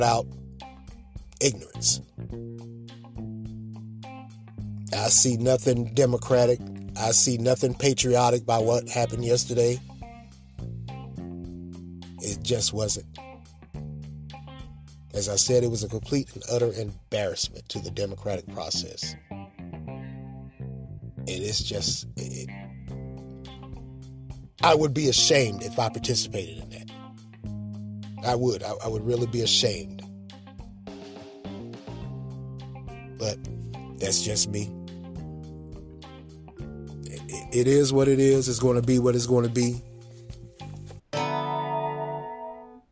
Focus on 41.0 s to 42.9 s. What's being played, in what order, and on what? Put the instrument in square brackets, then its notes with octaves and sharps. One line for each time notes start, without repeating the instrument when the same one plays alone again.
[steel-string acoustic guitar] D3 F3 [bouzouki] B3 A4 [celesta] D5 [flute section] E5 A#5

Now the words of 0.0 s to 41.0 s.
out ignorance. I see nothing democratic. I see nothing patriotic by what happened yesterday. It just wasn't. As I said, it was a complete and utter embarrassment to the democratic process. It is just, it, I would be ashamed if I participated in that. I would. I, I would really be ashamed. But that's just me. It, it is what it is. It's going to be what it's going to be.